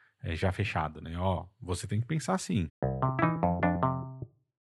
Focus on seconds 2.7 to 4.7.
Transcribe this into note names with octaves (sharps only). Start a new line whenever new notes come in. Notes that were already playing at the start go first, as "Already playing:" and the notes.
C2
C3
E4
E3 D#4
F2
F2 D4
C3